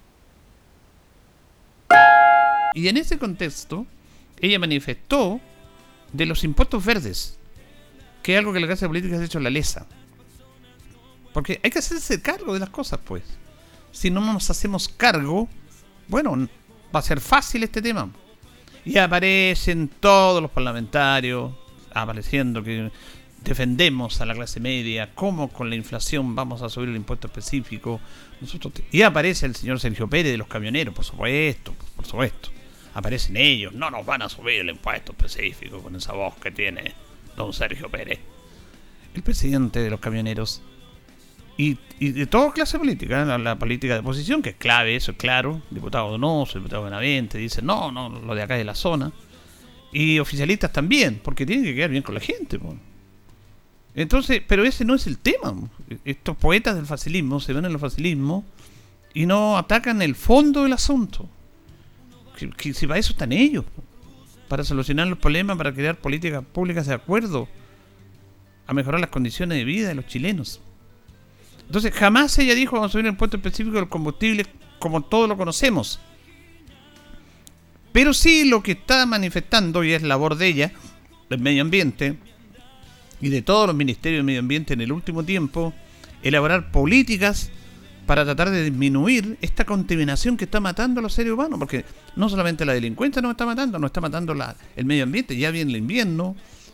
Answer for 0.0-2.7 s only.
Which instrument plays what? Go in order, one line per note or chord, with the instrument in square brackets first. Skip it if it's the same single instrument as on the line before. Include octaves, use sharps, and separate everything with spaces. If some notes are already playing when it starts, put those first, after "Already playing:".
[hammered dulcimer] F5 G#5